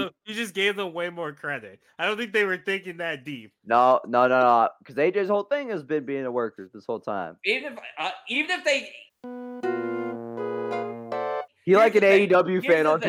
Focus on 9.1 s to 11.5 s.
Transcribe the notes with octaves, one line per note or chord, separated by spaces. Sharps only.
B3
A#2 B3 F4 F#4
G#4 B4
F4 F5
A4 C5 D5 E5 F#5